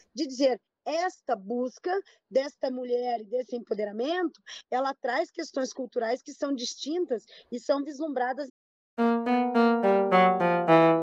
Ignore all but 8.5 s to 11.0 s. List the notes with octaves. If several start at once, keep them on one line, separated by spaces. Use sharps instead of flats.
A#3
B3
A#3
G3
F#3
F3
E3